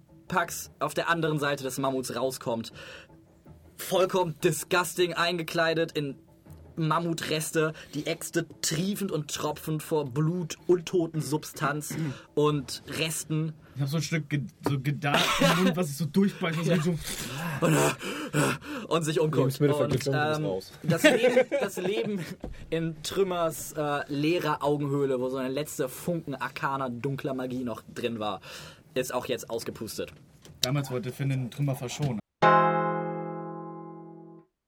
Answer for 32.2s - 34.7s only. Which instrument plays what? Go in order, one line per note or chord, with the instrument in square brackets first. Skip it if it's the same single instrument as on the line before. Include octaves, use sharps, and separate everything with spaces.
[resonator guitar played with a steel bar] E3 G#3 F#4 C5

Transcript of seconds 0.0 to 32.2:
Pax auf der anderen Seite des Mammuts rauskommt. Vollkommen disgusting eingekleidet in Mammutreste, die Äxte triefend und tropfend vor Blut, untoten Substanz und Resten. Ich habe so ein Stück ge so im Mund, was ich so durchbeiße. was ich so und sich umguckt. Und, ähm, das, Leben, das Leben in Trümmers äh, leerer Augenhöhle, wo so eine letzte Funken arkaner, dunkler Magie noch drin war, ist auch jetzt ausgepustet. Damals wollte Finn den Trümmer verschonen,